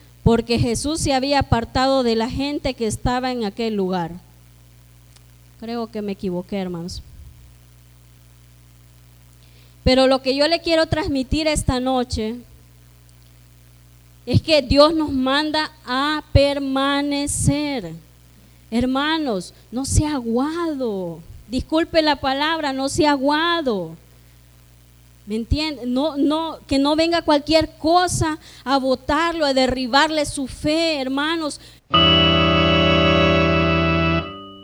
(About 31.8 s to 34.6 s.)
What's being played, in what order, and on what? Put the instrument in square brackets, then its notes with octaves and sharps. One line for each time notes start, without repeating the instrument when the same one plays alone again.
[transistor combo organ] E2 E3 E5 [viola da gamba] G2 C#5 [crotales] D#6 F#7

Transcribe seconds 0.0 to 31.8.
porque Jesús se había apartado de la gente que estaba en aquel lugar. Creo que me equivoqué, hermanos. Pero lo que yo le quiero transmitir esta noche es que Dios nos manda a permanecer. Hermanos, no sea aguado. Disculpe la palabra, no sea aguado. ¿Me entiende? No, no, que no venga cualquier cosa a botarlo, a derribarle su fe, hermanos.